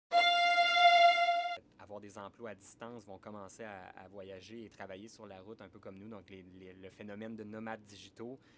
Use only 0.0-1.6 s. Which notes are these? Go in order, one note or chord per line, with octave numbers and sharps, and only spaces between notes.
F5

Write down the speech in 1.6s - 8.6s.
avoir des emplois à distance vont commencer à, voyager et travailler sur la route un peu comme nous, donc le phénomène de nomades digitaux.